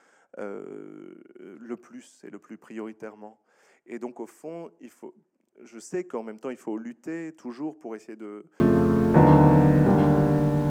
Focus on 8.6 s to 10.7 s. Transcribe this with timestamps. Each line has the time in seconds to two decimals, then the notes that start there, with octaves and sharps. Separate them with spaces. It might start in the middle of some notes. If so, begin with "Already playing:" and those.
Already playing: F2 C#3 F3 A3
9.14 D#2 D3 F#3 B3 D#4
9.86 D#2 D3 G3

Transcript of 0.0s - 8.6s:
le plus et le plus prioritairement. Et donc, au fond, il faut, je sais qu'en même temps, il faut lutter toujours pour essayer de...